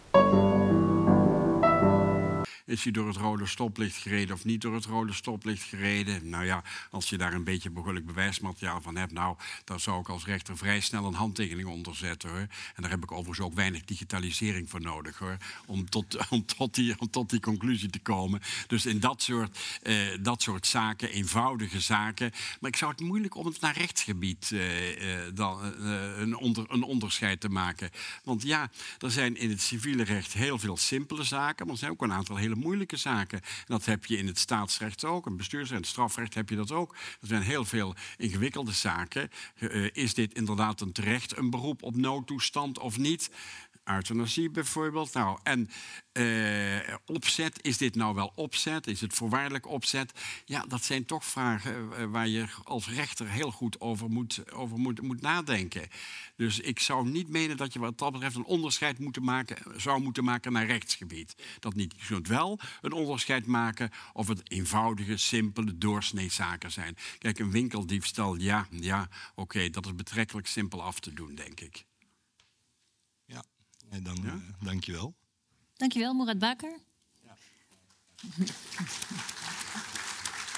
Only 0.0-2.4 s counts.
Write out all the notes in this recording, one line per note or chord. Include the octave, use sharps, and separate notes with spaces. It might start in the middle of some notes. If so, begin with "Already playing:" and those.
G1 C#5
G2
G1
E3
E3
G1
G2
E3
E3 E5
G2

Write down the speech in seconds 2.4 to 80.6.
Is hij door het rode stoplicht gereden of niet door het rode stoplicht gereden? Nou ja, als je daar een beetje behoorlijk bewijsmateriaal van hebt... nou, dan zou ik als rechter vrij snel een handtekening onderzetten. Hoor. En daar heb ik overigens ook weinig digitalisering voor nodig... Hoor, om, tot, om, tot die, om tot die conclusie te komen. Dus in dat soort, uh, dat soort zaken, eenvoudige zaken... maar ik zou het moeilijk om het naar rechtsgebied... dan eh, een, onder, een onderscheid te maken. Want ja, er zijn in het civiele recht heel veel simpele zaken, maar er zijn ook een aantal hele moeilijke zaken. En dat heb je in het staatsrecht ook, en bestuursrecht en strafrecht heb je dat ook. Er zijn heel veel ingewikkelde zaken. Uh, is dit inderdaad een terecht een beroep op noodtoestand of niet? euthanasie bijvoorbeeld. Nou, en opzet, is dit nou wel opzet? Is het voorwaardelijk opzet? Ja, dat zijn toch vragen waar je als rechter heel goed over, moet, over moet, moet nadenken. Dus ik zou niet menen dat je wat dat betreft een onderscheid moeten maken, zou moeten maken naar rechtsgebied. Dat niet. Je kunt wel een onderscheid maken of het eenvoudige, simpele doorsneezaken zijn. Kijk, een winkeldiefstal, ja, ja oké, dat is betrekkelijk simpel af te doen, denk ik. En dan ja? uh, dankjewel. Dankjewel, Murat Baker. Ja.